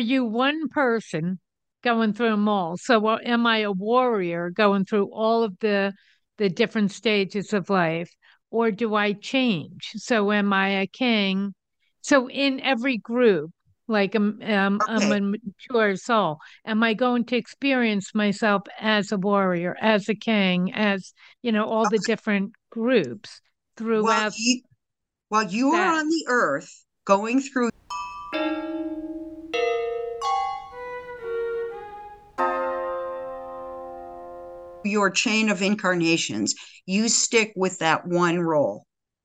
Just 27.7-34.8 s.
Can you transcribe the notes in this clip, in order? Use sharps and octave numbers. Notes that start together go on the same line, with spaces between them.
B5 D6
D#4 E4 C#5 D#5
A#4 B4 F5
G5 G#5 C#6
B4
F#4 A#4
G#4
C4 F4 D#5 A5